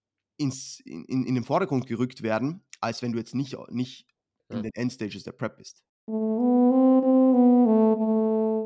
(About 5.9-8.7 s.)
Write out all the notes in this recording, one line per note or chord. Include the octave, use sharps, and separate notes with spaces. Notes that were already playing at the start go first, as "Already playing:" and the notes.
A3
B3
C4
C4
B3
A3
A3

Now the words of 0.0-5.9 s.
ins, in, in, in den Vordergrund gerückt werden, als wenn du jetzt nicht, nicht in den Endstages der Prep bist.